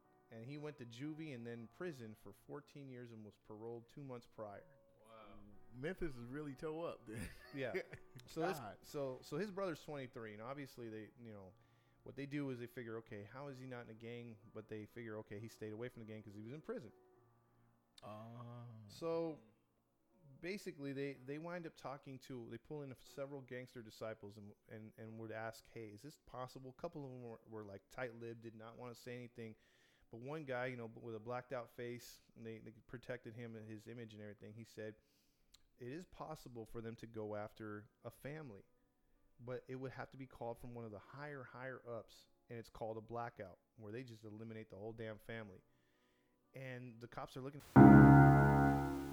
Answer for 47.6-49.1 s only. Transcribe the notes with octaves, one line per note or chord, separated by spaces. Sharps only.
C#2 D#4